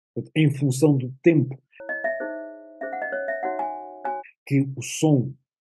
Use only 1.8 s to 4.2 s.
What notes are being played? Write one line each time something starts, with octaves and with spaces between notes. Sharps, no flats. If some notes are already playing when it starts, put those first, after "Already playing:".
Already playing: E4 C#5
D#5
E5
D#4 G#4 C5
C#4 G#4 C5 E5
F#5
D#5
C#5
E5
D#4 F#4 C#5 F#5
G#5
F#4 C#5 G#5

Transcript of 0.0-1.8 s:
Portanto, em função do tempo